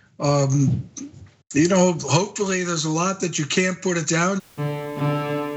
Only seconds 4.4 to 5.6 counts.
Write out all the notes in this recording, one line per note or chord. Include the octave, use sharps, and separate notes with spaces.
D3
D3